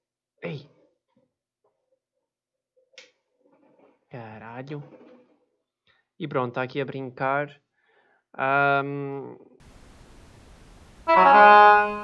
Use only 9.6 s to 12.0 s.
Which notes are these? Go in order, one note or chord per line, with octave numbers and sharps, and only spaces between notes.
E4
F#3
C#4
G#3